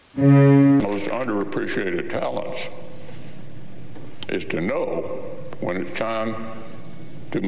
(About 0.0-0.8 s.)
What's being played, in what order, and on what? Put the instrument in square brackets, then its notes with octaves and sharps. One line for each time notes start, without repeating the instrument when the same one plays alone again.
[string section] C#3